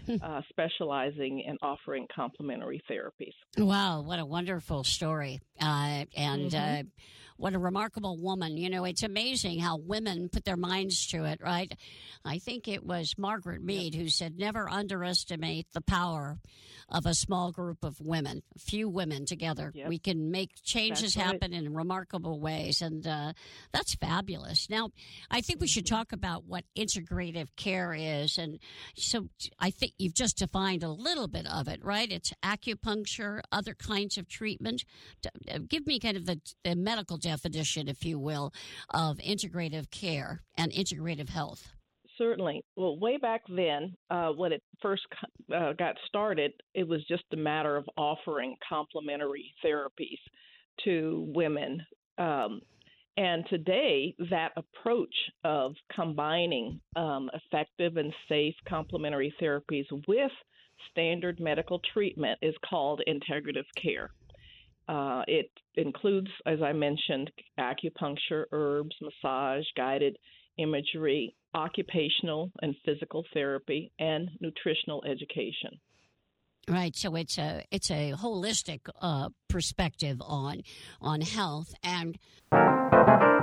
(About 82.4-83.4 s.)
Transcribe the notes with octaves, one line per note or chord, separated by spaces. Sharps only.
D#3 F#3 A#3 C#4 A4 A#4
C4
F3 A3 C4 B4 C5 D#5
C3 G#3 A3 G#4
D4 E4 A#4 C5 D5 E5